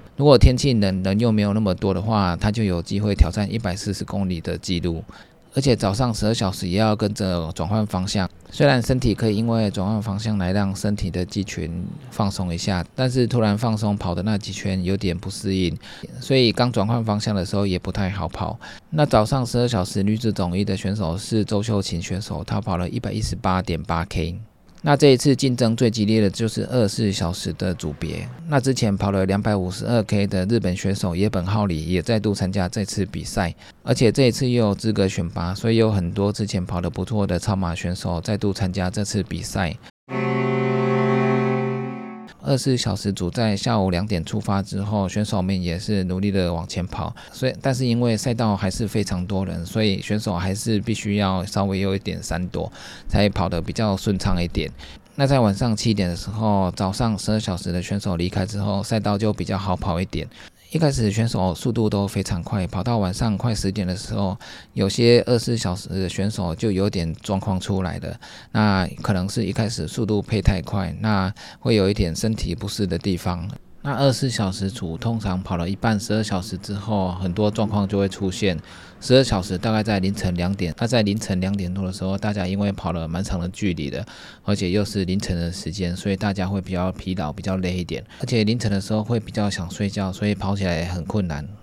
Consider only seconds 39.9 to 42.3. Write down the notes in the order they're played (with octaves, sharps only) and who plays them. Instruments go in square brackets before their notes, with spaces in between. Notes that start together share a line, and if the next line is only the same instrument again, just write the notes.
[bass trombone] C3 [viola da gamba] F#3 A3 C4